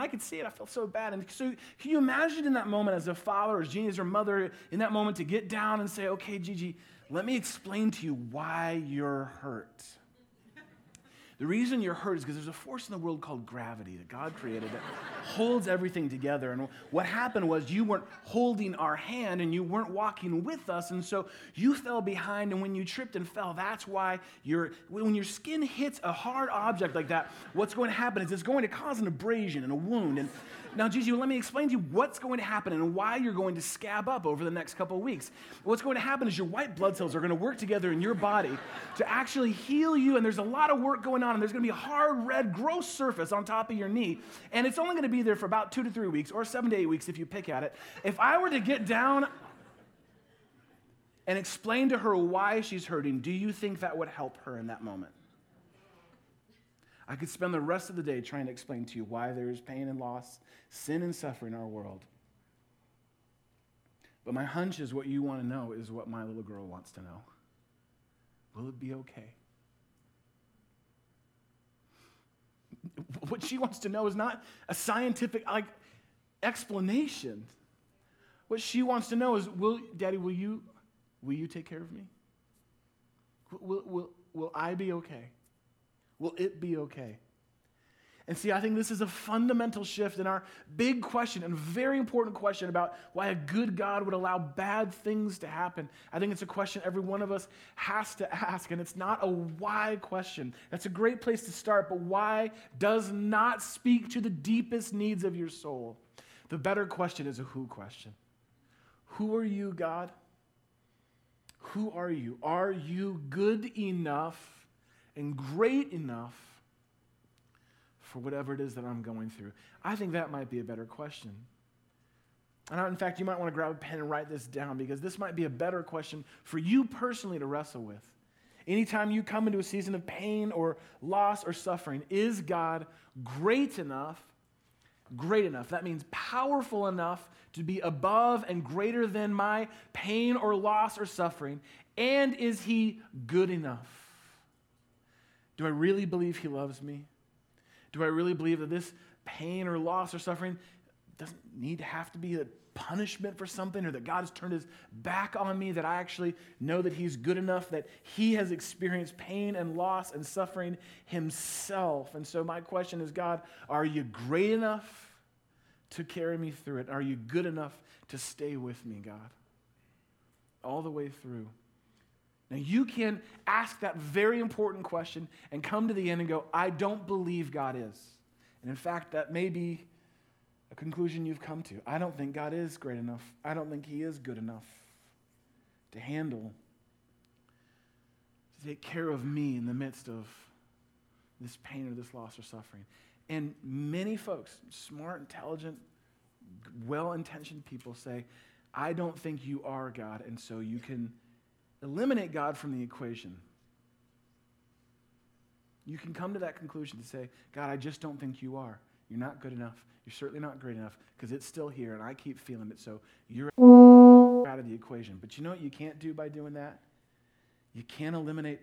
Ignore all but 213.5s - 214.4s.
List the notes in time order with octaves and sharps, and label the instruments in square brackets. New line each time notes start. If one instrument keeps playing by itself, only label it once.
[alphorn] B3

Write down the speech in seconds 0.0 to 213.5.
I could see it. I felt so bad. And so can you imagine in that moment as a father, as Jeannie, as her mother, in that moment to get down and say, okay, Gigi, let me explain to you why you're hurt. The reason you're hurt is because there's a force in the world called gravity that God created that holds everything together. And what happened was you weren't holding our hand and you weren't walking with us. And so you fell behind. And when you tripped and fell, that's why you're, when your skin hits a hard object like that, what's going to happen is it's going to cause an abrasion and a wound. And now, Jesus, let me explain to you what's going to happen and why you're going to scab up over the next couple of weeks. What's going to happen is your white blood cells are going to work together in your body to actually heal you. And there's a lot of work going on, and there's going to be a hard, red, gross surface on top of your knee. And it's only going to be there for about two to three weeks or seven to eight weeks if you pick at it. If I were to get down and explain to her why she's hurting, do you think that would help her in that moment? I could spend the rest of the day trying to explain to you why there is pain and loss, sin and suffering in our world. But my hunch is what you want to know is what my little girl wants to know. Will it be okay? What she wants to know is not a scientific like explanation. What she wants to know is, will, Daddy, will you, will you take care of me? Will, will, will I be okay? Will it be okay? And see, I think this is a fundamental shift in our big question and very important question about why a good God would allow bad things to happen. I think it's a question every one of us has to ask, and it's not a why question. That's a great place to start, but why does not speak to the deepest needs of your soul. The better question is a who question. Who are you, God? Who are you? Are you good enough? and great enough for whatever it is that I'm going through? I think that might be a better question. And in fact, you might want to grab a pen and write this down because this might be a better question for you personally to wrestle with. Anytime you come into a season of pain or loss or suffering, is God great enough? Great enough. That means powerful enough to be above and greater than my pain or loss or suffering. And is He good enough? Do I really believe He loves me? Do I really believe that this pain or loss or suffering doesn't need to have to be a punishment for something or that God has turned his back on me, that I actually know that he's good enough, that he has experienced pain and loss and suffering himself. And so, my question is God, are you great enough to carry me through it? Are you good enough to stay with me, God? All the way through. Now, you can ask that very important question and come to the end and go, I don't believe God is. And in fact, that may be a conclusion you've come to. I don't think God is great enough. I don't think He is good enough to handle to take care of me in the midst of this pain or this loss or suffering. And many folks, smart, intelligent, well intentioned people say, I don't think you are God, and so you can eliminate God from the equation. You can come to that conclusion to say, God, I just don't think you are. You're not good enough. You're certainly not great enough because it's still here and I keep feeling it, so you're